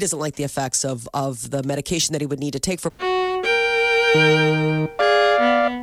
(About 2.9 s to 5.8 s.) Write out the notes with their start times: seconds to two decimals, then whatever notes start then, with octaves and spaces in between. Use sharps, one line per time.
3.01 F#4
3.44 A#4 G5
4.14 D#3
4.99 G#4 D5 F5
5.41 B3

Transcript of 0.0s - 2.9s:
doesn't like the effects of of the medication that he would need to take for